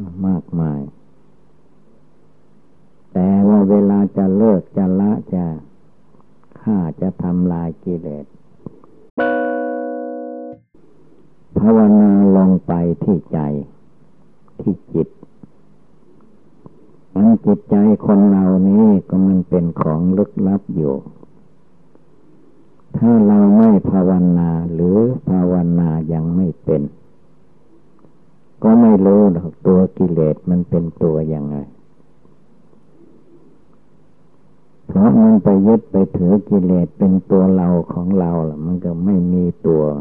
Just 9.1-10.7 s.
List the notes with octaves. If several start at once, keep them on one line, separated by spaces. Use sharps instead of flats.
B3 D#4 B4 C#5 F5 F#6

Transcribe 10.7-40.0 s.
ภาวนาลงไปที่ใจที่จิตมันจิตใจคนเรานี้ก็มันเป็นของลึกลับอยู่ถ้าเราไม่ภาวนาหรือภาวนายังไม่เป็นก็ไม่รู้หรอกตัวกิเลสมันเป็นตัวยังไงเพราะมันไปยึดไปถือกิเลสเป็นตัวเราของเราล่ะ มันก็ไม่มีตัว